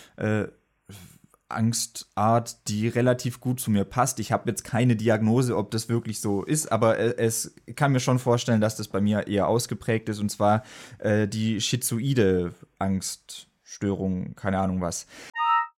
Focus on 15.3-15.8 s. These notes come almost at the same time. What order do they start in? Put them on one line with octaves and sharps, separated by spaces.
A#5 D#6 E6